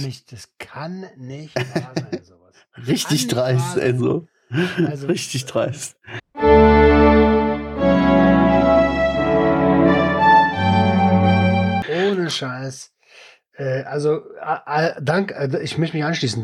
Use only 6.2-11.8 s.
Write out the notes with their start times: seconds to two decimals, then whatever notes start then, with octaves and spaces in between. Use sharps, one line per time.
6.40 D2 D3 A3 D4 A4
7.77 C#2 B2 F#3 C#4 E4 C#5
8.46 E5
9.15 E2 D3 F#3 C#4 E4
9.85 D5
10.19 A5
10.53 G2 F#3 A3 G5
11.23 G5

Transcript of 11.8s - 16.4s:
Ohne Scheiß. Äh, also, a- dank, äh, ich möchte mich anschließen.